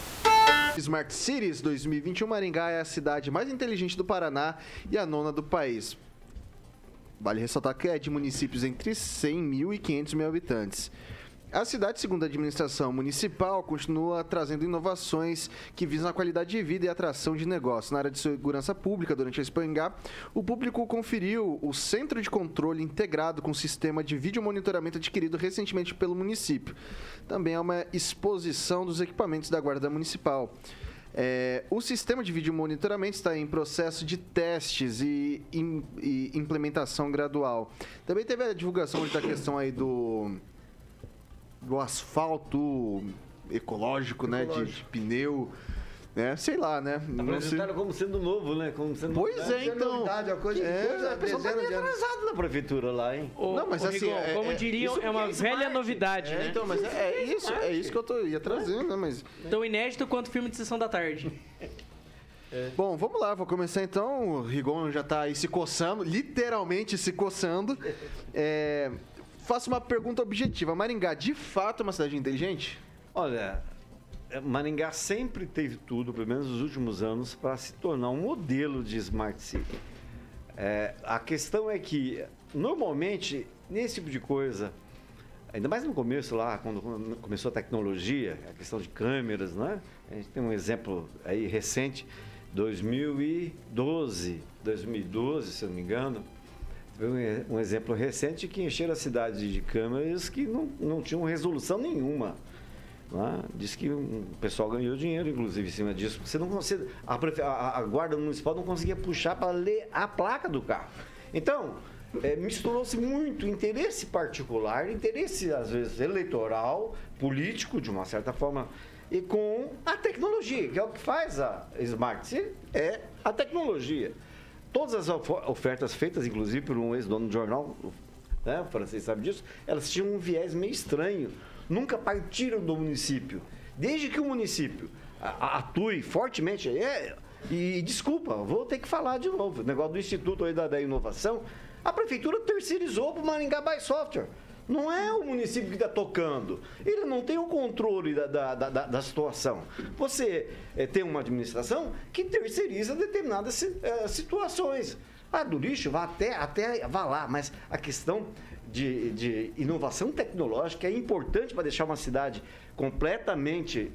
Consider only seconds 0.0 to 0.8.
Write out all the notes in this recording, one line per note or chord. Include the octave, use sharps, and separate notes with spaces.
A4
D4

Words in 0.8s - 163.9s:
Smart Cities 2021, Maringá é a cidade mais inteligente do Paraná e a nona do país. Vale ressaltar que é de municípios entre 100 mil e 500 mil habitantes. A cidade, segundo a administração municipal, continua trazendo inovações que visam a qualidade de vida e atração de negócios. Na área de segurança pública, durante a Expo o público conferiu o Centro de Controle Integrado com sistema de vídeo monitoramento adquirido recentemente pelo município. Também é uma exposição dos equipamentos da Guarda Municipal. É, o sistema de vídeo monitoramento está em processo de testes e, e, e implementação gradual. Também teve a divulgação da questão aí do, do asfalto ecológico, ecológico. né? De, de pneu né? Sei lá, né? Apresentaram se... como sendo novo, né? Como sendo pois é, então. Novidade, a coisa, é, coisa a pessoa tá meio atrasado na prefeitura lá, hein? O, não, mas assim, Rigon, é, como é, diriam, é uma velha novidade, é, né? Então, mas é, é isso, é isso que eu tô, ia trazendo, né? Mas... Tão inédito quanto filme de sessão da tarde. É. Bom, vamos lá, vou começar então. O Rigon já tá aí se coçando, literalmente se coçando. É, faço uma pergunta objetiva. Maringá, de fato, é uma cidade inteligente? Olha, é, Maringá sempre teve tudo, pelo menos nos últimos anos, para se tornar um modelo de Smart City. É, a questão é que, normalmente, nesse tipo de coisa, ainda mais no começo lá, quando começou a tecnologia, a questão de câmeras, né? A gente tem um exemplo aí recente, 2012, 2012, se eu não me engano, um exemplo recente que encheram a cidade de câmeras que não, não tinham resolução nenhuma. Né? Diz que o pessoal ganhou dinheiro, inclusive, em cima disso. Você não consegue, a, a, a guarda municipal não conseguia puxar para ler a placa do carro. Então, é, misturou-se muito interesse particular, interesse, às vezes, eleitoral, político, de uma certa forma, e com a tecnologia, que é o que faz a Smart City, é a tecnologia. Todas as ofertas feitas, inclusive, por um ex-dono de jornal, né, o francês sabe disso, elas tinham um viés meio estranho nunca partiram do município. Desde que o município atue fortemente, é, e desculpa, vou ter que falar de novo, o negócio do Instituto aí da, da Inovação, a prefeitura terceirizou para o Maringá by Software. Não é o município que está tocando. Ele não tem o controle da, da, da, da situação. Você é, tem uma administração que terceiriza determinadas é, situações. Ah, do lixo, vá até, até vá lá, mas a questão de, de inovação tecnológica é importante para deixar uma cidade completamente